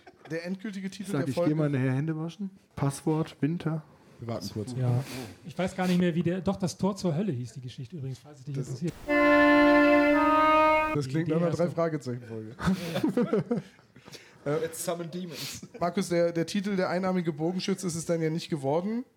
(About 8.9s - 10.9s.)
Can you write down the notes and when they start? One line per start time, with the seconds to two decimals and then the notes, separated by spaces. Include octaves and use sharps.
9.09 D4 F4
10.14 D#4